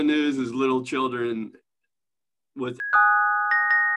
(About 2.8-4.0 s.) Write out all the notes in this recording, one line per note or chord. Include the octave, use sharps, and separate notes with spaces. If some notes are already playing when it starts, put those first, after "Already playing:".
Already playing: G#6
G#5 D#6 F#6
A#6
A#6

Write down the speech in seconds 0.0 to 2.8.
the news as little children, with